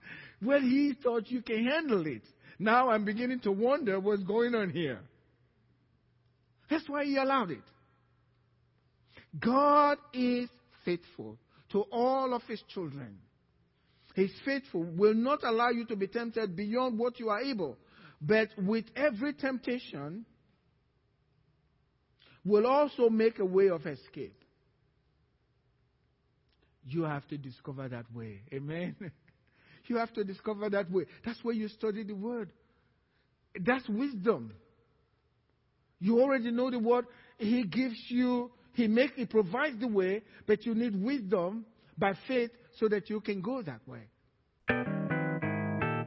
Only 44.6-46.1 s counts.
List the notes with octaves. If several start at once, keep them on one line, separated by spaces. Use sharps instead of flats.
B2 B3 A4 D5 G5
D#3 G3 C#4
D#3 F3 F#3 C4 B4
G#2 D#3 E4
A#2 D#3 G4 A4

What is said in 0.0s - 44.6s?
well, He thought you can handle it. Now I'm beginning to wonder what's going on here. That's why He allowed it. God is faithful to all of His children. He's faithful, will not allow you to be tempted beyond what you are able. But with every temptation, will also make a way of escape. You have to discover that way. Amen. You have to discover that way. That's where you study the word. That's wisdom. You already know the word. He gives you, he makes, he provides the way, but you need wisdom by faith so that you can go that way.